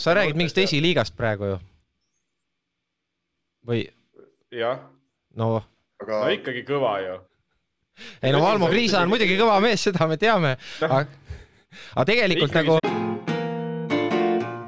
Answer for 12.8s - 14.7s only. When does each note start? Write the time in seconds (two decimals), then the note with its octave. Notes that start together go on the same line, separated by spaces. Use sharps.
12.84 A2 C3 F3 G#4
13.28 E3 A#3
13.90 A2 A3 D4 F4
14.11 F3 A3 A#3 D4 F4 F#4
14.40 A#2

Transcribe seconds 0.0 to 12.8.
sa räägid mingist esiliigast praegu ju? või? jah. no aga.... no ikkagi kõva ju. ei no Valmo Kriisa on muidugi kõva mees, seda me teame no. aga aga tegelikult Ikkagi nagu.